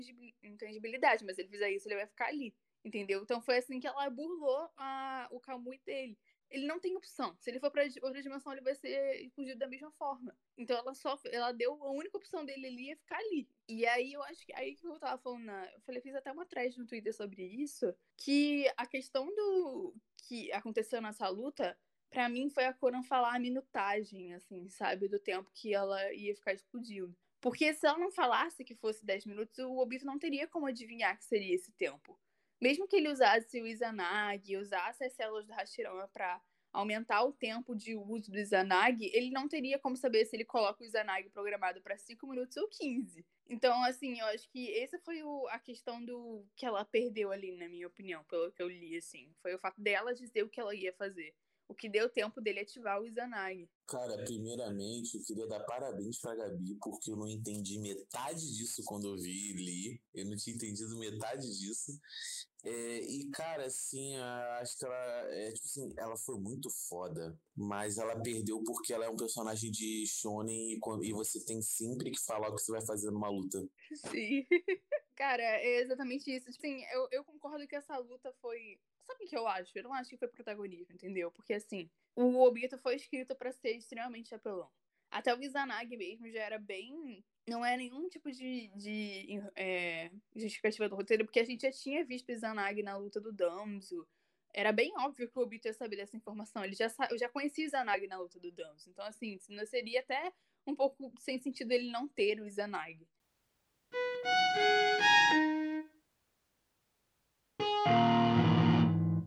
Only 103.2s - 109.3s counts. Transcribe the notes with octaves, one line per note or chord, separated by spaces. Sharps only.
B4
F#5
G#4 F#5
G#5 A#5
D#4
G#4
D#2 A#2 F5
G#2 E3